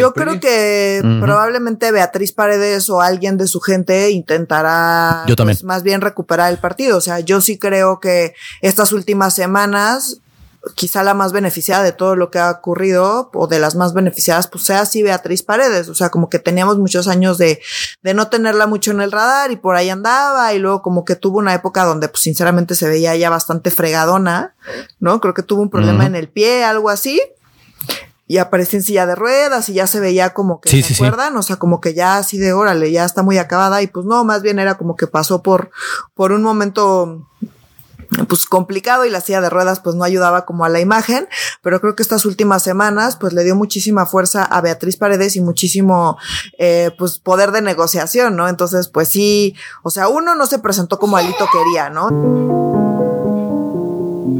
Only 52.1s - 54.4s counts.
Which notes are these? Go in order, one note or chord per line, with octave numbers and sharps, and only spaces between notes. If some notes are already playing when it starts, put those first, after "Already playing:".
Already playing: D3
B3
F4
G#3
B4
G#3
D4
F3
F3
C3